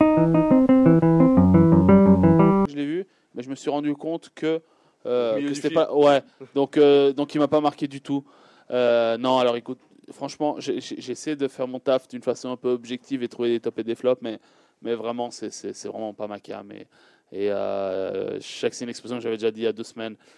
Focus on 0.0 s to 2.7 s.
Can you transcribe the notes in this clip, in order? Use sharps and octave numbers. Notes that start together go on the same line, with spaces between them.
D#4
E3
D#4
C4
C4
E3
E3
C4
F#2
E3
F#2
G3
F#2
E3
G3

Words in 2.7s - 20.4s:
que je l'ai vu, mais je me suis rendu compte que, euh, que c'était pas, ouais, donc euh, donc il m'a pas marqué du tout. Euh, non, alors écoute, franchement, j'essaie de faire mon taf d'une façon un peu objective et trouver des tops et des flops, mais mais vraiment c'est vraiment pas ma cam et et euh, chaque c'est une expression que j'avais déjà dit il y a deux semaines